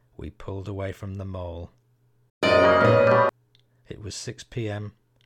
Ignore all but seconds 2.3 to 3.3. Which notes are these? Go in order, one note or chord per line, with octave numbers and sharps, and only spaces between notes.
A#1 F#2 D5 D#5
C#3 A#3
A#2 B4 C#5 D#5 F6
B2 G3